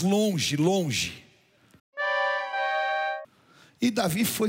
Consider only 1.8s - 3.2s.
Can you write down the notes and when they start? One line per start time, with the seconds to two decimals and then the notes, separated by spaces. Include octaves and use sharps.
1.98 C#5 D5 G5 B5
2.53 C#5 D#5 G5